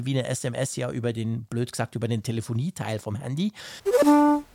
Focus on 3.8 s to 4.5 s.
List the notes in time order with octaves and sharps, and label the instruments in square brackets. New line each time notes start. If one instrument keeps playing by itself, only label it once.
[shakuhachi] G4
B4
D5
D4